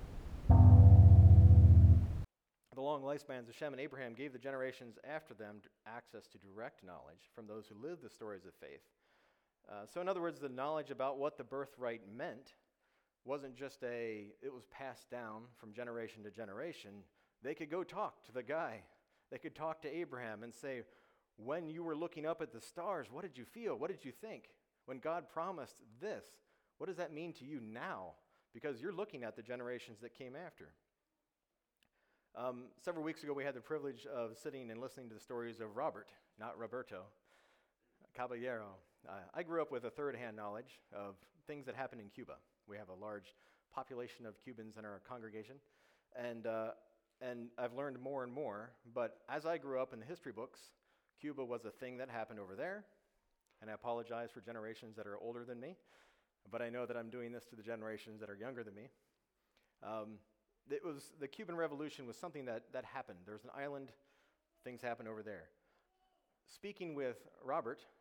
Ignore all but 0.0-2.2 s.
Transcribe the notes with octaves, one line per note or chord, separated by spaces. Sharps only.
E2 G2 B2